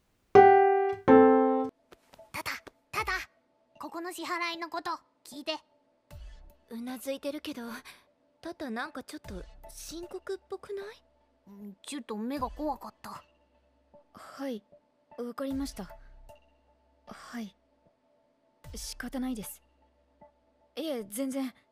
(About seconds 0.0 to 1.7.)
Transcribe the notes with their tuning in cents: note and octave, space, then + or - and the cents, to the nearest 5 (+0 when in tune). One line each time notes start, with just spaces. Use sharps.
G4 +0 F#5 +10
C4 +0 A4 +0